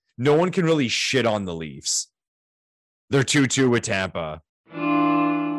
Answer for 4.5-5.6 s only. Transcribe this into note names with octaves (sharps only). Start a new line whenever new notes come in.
E3 D4 F4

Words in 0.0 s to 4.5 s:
No one can really shit on the Leafs. They're 2 2 with Tampa.